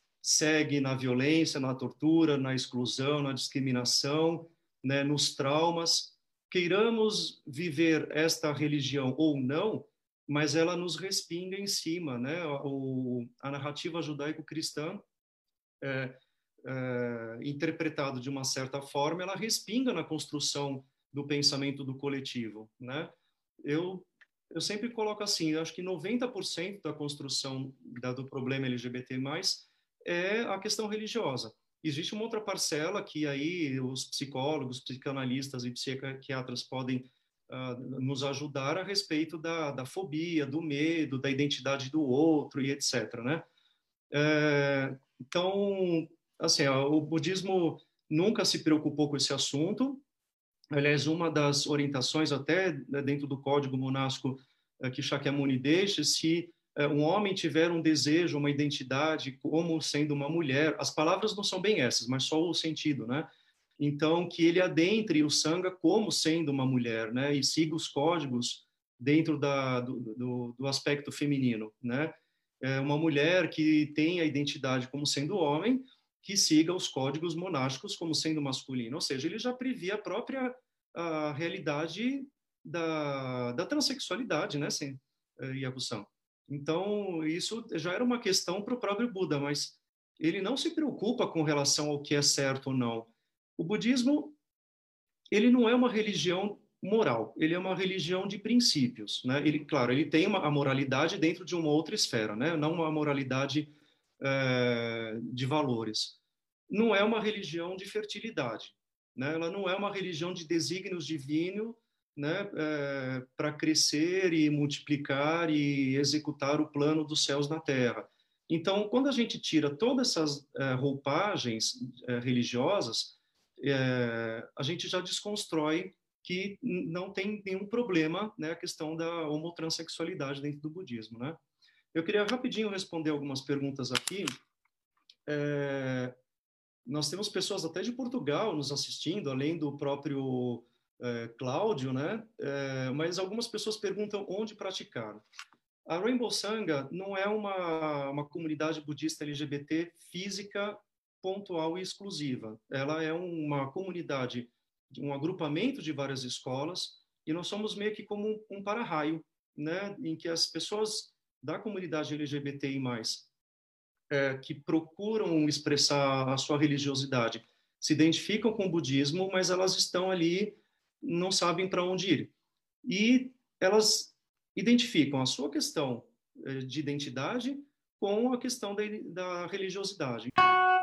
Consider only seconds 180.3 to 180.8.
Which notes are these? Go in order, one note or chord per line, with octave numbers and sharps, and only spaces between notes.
F#4